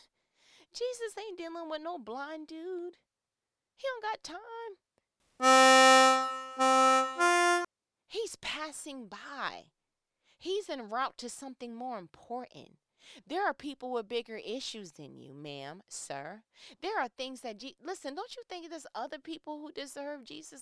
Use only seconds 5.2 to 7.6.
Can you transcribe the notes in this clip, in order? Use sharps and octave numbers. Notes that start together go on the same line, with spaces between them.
C4
C4
F4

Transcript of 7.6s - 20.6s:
He's passing by. He's en route to something more important. There are people with bigger issues than you, ma'am, sir. There are things that, Je- listen, don't you think there's other people who deserve Jesus